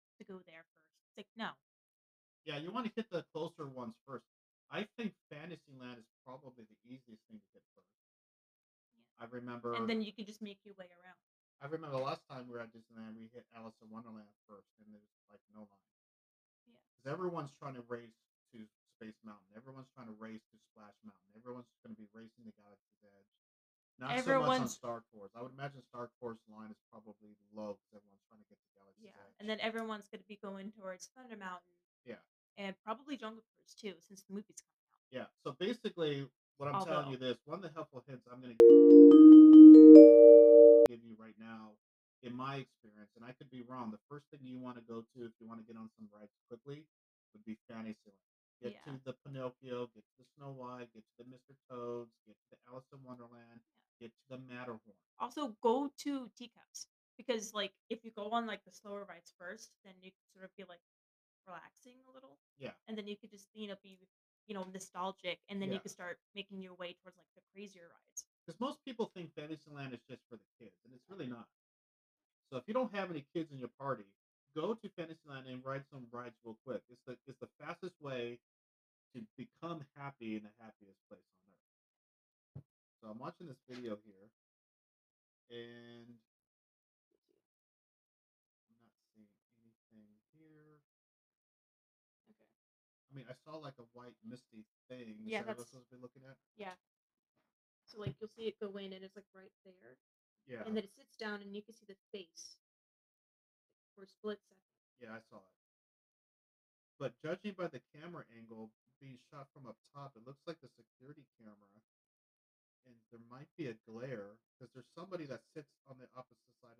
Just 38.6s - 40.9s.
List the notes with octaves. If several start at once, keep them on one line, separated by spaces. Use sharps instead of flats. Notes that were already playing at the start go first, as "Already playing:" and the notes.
Already playing: F4 A#4
D4
D4
D#4
D#4
D#4
A#4
D5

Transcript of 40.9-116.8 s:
give you right now, in my experience, and I could be wrong. The first thing you want to go to if you want to get on some rides quickly would be Fantasyland. Get Yeah. to the Pinocchio, get to the Snow White, get to the Mr. Toads, get to the Alice in Wonderland, Yeah. get to the Matterhorn. Also, go to teacups because, like, if you go on like the slower rides first, then you can sort of be like relaxing a little, Yeah. and then you could just you know be you know nostalgic, and then Yeah. you could start making your way towards like the crazier rides. Because most people think Fantasyland is just for the kids, and it's really not. So if you don't have any kids in your party, go to Fantasyland and ride some rides real quick. It's the it's the fastest way to become happy in the happiest place on earth. So I'm watching this video here, and I'm not seeing anything here. Okay. I mean, I saw like a white misty thing. Yeah, that that's- supposed to be looking at? Yeah. So like you'll see it go in, and it's like right there, Yeah. and then it sits down, and you can see the face for a split second. Yeah, I saw it. But judging by the camera angle being shot from up top, it looks like the security camera. And there might be a glare because there's somebody that sits on the opposite side